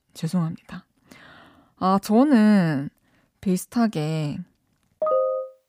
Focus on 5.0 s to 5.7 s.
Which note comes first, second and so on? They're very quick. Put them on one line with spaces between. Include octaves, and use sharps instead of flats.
D#5 D#6 C5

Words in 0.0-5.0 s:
죄송합니다. 아, 저는 비슷하게